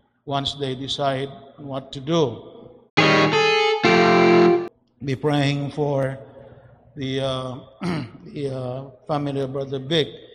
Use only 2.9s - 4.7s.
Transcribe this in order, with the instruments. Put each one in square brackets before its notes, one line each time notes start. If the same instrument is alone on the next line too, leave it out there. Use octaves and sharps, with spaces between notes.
[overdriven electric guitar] D#3 G3 [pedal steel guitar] G#4 C#5 D#5
[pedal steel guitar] G#4 [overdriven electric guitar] A4
[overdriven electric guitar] F3 A3 [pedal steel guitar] F4 G4